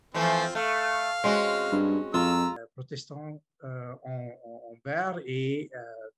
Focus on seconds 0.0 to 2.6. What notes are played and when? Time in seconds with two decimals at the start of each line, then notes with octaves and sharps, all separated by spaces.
0.14 E3 F3 A3 C4 F4
0.55 A3 F5
1.24 G#3 C4 C#4 F#4
1.72 G2
2.14 F2 F4 A#5 E6